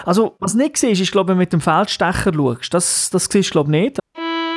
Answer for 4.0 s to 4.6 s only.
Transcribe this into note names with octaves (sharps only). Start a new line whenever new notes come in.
E4